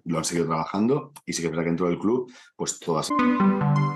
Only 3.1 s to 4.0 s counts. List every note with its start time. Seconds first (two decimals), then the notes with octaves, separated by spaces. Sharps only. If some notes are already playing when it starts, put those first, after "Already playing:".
Already playing: D4 C6
3.19 B3
3.40 G3
3.61 D3
3.76 C6